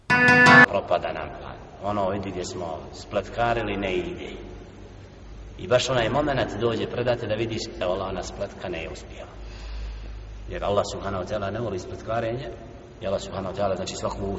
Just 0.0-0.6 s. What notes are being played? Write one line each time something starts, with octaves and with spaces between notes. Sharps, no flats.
B3
B3
C3 F3 A3 B3